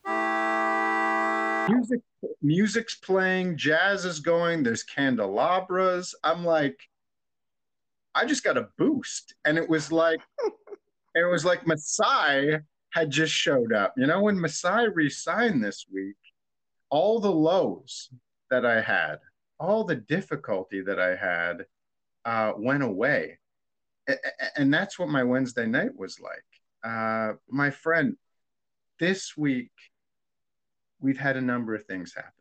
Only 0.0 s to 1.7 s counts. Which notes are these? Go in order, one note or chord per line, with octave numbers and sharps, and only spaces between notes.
A3 E4 G4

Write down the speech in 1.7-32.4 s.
Music music's playing, jazz is going, there's candelabras. I'm like, I just got a boost. And it was like it was like Masai had just showed up. You know, when Masai re-signed this week, all the lows that I had, all the difficulty that I had uh, went away. And that's what my Wednesday night was like. Uh, my friend, this week we've had a number of things happen.